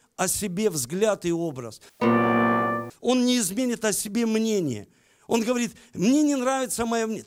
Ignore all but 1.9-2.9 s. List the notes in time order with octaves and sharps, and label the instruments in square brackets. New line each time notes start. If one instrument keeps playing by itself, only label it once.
[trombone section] C2 F#3 [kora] A#2 B3 [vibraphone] A#3 [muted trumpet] D5